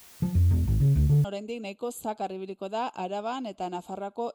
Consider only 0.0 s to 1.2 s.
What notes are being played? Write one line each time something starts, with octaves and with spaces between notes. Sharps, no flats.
F3
F2
E1
G#1
C#3
D2
D3